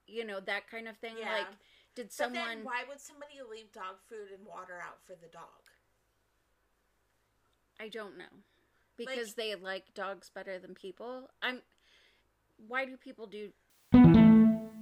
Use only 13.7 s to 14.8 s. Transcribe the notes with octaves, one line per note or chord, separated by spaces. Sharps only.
B3
E3
A3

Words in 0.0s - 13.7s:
You know, that kind of thing. Yeah. Like, did But someone. then why would somebody leave dog food and water out for the dog? I don't know. Because they like dogs better than people. I'm. Why do people do.